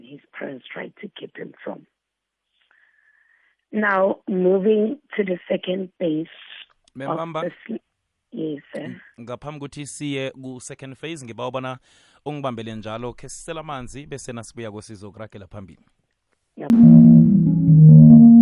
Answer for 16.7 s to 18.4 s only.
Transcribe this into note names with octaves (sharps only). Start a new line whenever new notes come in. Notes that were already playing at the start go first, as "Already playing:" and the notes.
Already playing: A#3
E3
E3
G3
C#4
D#3
A#3
A#3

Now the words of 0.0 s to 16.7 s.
his parents tried to keep him from. Now, moving to the second base Membamba. of the Yes, sir. ngaphambi ukuthi siye ku-second phase ngiba ubona ungibambele njalo khe sisela amanzi bese nasibuya kwesizokuragela phambili No